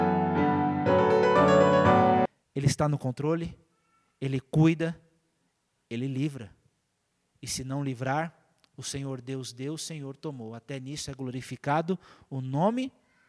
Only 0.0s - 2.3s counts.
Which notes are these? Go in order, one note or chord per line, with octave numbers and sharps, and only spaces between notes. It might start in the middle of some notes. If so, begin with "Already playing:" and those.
Already playing: F#2 E3 B3 A4
G2 D3 G3 B3
A2 F#3 C#4 B4
A4
A4
B4
F#2 D3 A3 C#4 D5
C#5
B4
C#5
A2 F#3 B3 D5